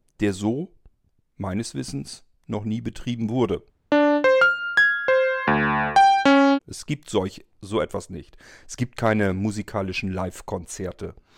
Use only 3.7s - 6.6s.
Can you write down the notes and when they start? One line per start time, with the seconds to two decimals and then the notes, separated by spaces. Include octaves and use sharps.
3.92 D4
4.24 C5
4.41 F6
4.77 G#6
5.08 C5
5.47 D2
5.96 G5
6.25 C#4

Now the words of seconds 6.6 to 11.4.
Es gibt solch so etwas nicht. Es gibt keine musikalischen Live-Konzerte,